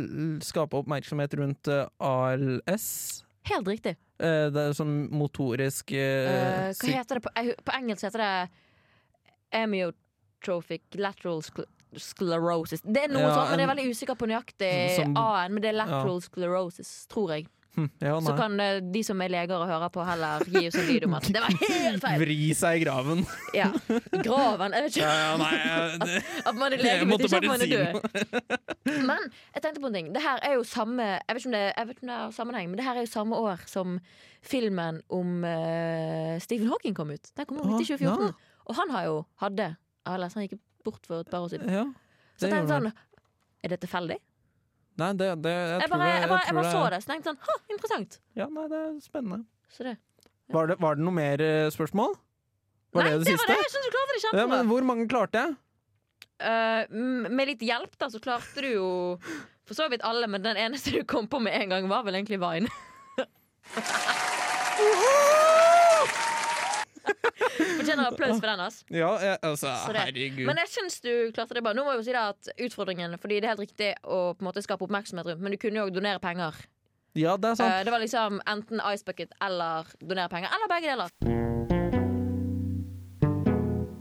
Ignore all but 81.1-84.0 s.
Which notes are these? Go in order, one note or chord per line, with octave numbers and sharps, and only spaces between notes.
F1 A#2
A#1 F3
F#2 B3
G2 D3
F2 B2 G#3 B3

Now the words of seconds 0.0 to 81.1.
skape oppmerksomhet rundt eh, ALS. Helt riktig. Eh, det er sånn motorisk eh, Eh, hva heter det på, på engelsk? heter det amyotrophic lateral sclerosis. Det er noe Ja, sånt, men jeg er veldig usikker på nøyaktig Som- A-en. Men det er lateral sclerosis, tror jeg. Hm, ja, Så kan eh, de som er leger og hører på, heller gi oss en lyd om at det var helt feil. Vri seg i graven. Ja. Graven. Jeg vet ikke Ja, ja, nei, det, at man er lege, vet ikke at man er død. Men jeg tenkte på en ting. Det her er jo samme Jeg vet ikke om det, ikke om det er sammenheng, men det her er jo samme år som filmen om uh, Stephen Hawking kom ut. Den kom ut i 2014. ja. Og han har jo hadde ALS. Han gikk bort for et par år siden. ja, Så tenkte jeg sånn Er det tilfeldig? Nei, det, det, jeg, Jeg bare, jeg, jeg bare, jeg bare så det, så tenkte sånn Ha, interessant. Ja, nei, det er spennende. Så det. Var det, var det noe mer eh, spørsmål? Var Nei, det det siste? var det. Jeg synes du klarte det Ja, kjempebra. men hvor mange klarte jeg? Uh, med litt hjelp da, så klarte du jo for så vidt alle, men den eneste du kom på med en gang, var vel egentlig Vine. Fortjener applaus for den. ass Ja, altså, herregud. Men jeg syns du klarte det bra. Nå må jeg jo si det at utfordringen Fordi det er helt riktig å på en måte skape oppmerksomhet rundt, men du kunne jo òg donere penger. Ja, det er sant. Uh, det var liksom enten Ice Bucket eller donere penger, eller begge deler.